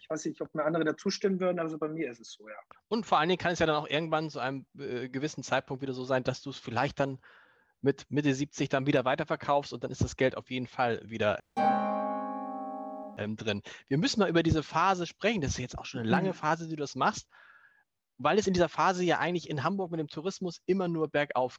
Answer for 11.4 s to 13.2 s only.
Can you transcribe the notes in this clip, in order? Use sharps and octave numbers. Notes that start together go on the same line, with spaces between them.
G#3 C4 C#4 G5